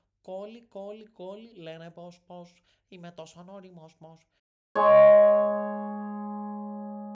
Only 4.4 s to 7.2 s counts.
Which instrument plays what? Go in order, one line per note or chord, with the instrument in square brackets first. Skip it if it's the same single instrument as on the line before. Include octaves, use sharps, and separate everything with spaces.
[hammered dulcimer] G#3 C#5